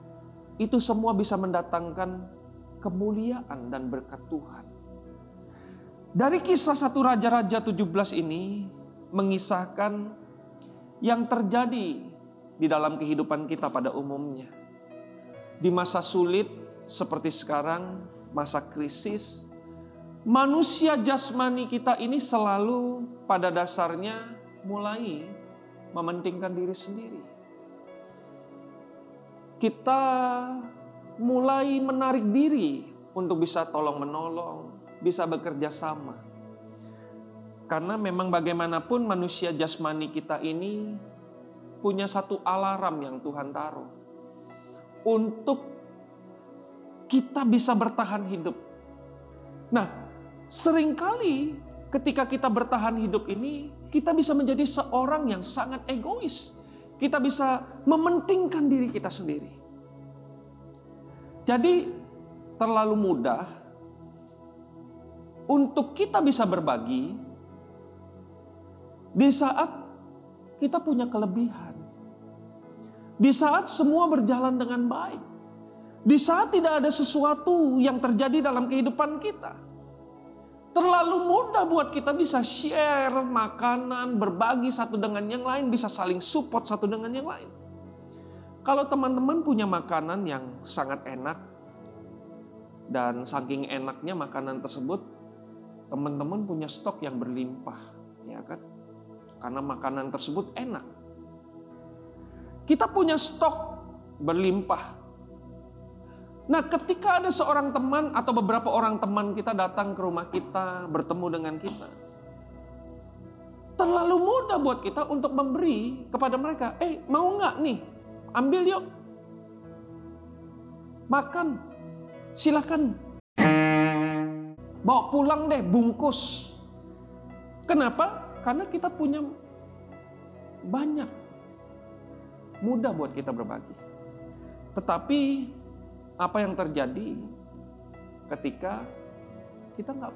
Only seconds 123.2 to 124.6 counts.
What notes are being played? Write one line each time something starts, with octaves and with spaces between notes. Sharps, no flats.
D#3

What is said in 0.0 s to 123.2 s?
itu semua bisa mendatangkan kemuliaan dan berkat Tuhan. Dari kisah satu Raja-Raja 17 ini mengisahkan yang terjadi di dalam kehidupan kita pada umumnya. Di masa sulit seperti sekarang, masa krisis, manusia jasmani kita ini selalu pada dasarnya mulai mementingkan diri sendiri. Kita mulai menarik diri untuk bisa tolong-menolong, bisa bekerja sama. Karena memang bagaimanapun manusia jasmani kita ini punya satu alarm yang Tuhan taruh. Untuk kita bisa bertahan hidup. Nah, sering kali ketika kita bertahan hidup ini, kita bisa menjadi seorang yang sangat egois. Kita bisa mementingkan diri kita sendiri. Jadi, terlalu mudah untuk kita bisa berbagi di saat kita punya kelebihan. Di saat semua berjalan dengan baik. Di saat tidak ada sesuatu yang terjadi dalam kehidupan kita. Terlalu mudah buat kita bisa share makanan, berbagi satu dengan yang lain, bisa saling support satu dengan yang lain. Kalau teman-teman punya makanan yang sangat enak, dan saking enaknya makanan tersebut, teman-teman punya stok yang berlimpah, ya kan? Karena makanan tersebut enak. Kita punya stok berlimpah, Nah, ketika ada seorang teman atau beberapa orang teman kita datang ke rumah kita, bertemu dengan kita, terlalu mudah buat kita untuk memberi kepada mereka. Eh, mau nggak nih? Ambil yuk. Makan. Silahkan.